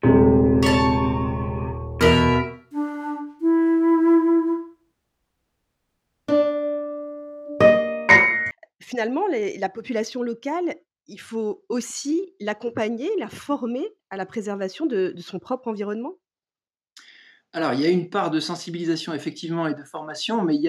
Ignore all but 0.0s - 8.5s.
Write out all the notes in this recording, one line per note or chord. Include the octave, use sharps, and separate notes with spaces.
D#1 C3 G#3
C#5 A5
E2 B2 A#4 E5
D4
E4
D4
A#3 D#5
A#6 C7 C#7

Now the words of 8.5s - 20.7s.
Finalement, la population locale il faut aussi l'accompagner, la former à la préservation de, son propre environnement? Alors, il y a une part de sensibilisation effectivement et de formation, mais il y